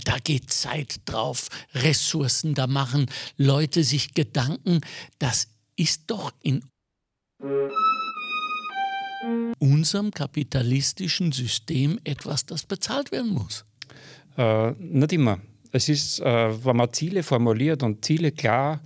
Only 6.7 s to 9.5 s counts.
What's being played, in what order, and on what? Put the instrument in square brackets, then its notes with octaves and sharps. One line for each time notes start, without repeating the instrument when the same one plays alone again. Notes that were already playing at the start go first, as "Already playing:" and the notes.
[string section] C#3
E6
D#6
G5
A#3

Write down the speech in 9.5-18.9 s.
unserem kapitalistischen System etwas, das bezahlt werden muss. Äh, nicht immer. Es ist, äh, wenn man Ziele formuliert und Ziele klar